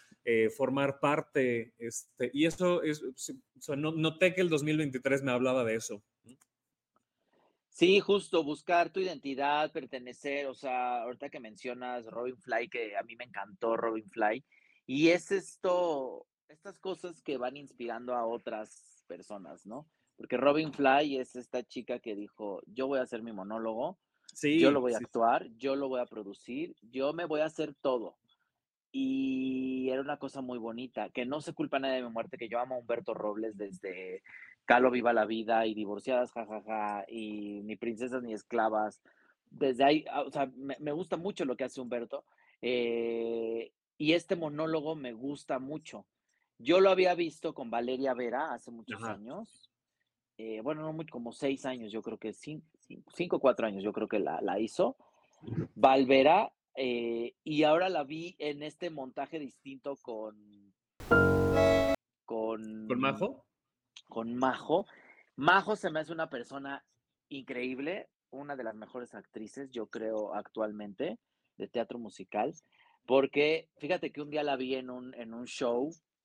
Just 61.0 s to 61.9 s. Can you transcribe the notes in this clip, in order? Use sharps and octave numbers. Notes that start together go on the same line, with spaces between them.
F#1 F6
C#4 E5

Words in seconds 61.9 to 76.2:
con. ¿Con Majo? Con Majo. Majo se me hace una persona increíble, una de las mejores actrices, yo creo, actualmente, de teatro musical, porque fíjate que un día la vi en un, en un show